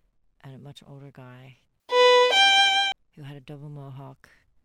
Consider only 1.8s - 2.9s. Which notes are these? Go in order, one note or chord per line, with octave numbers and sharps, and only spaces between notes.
B4
G5